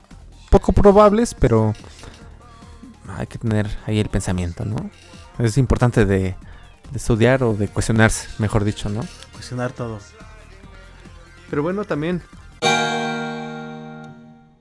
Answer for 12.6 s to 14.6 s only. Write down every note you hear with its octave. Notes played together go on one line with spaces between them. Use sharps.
D#3 A#3 F#4 G5 G#5 B5